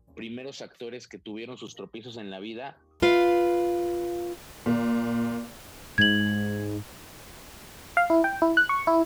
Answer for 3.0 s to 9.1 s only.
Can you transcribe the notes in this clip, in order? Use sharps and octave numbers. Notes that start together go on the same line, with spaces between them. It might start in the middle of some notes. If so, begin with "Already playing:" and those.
F4 B4 F5
A#2
G#2 G#6 F#7
F5
E4
G5
E4
F#6
C#6
E4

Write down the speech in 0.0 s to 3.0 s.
primeros actores que tuvieron sus tropiezos en la vida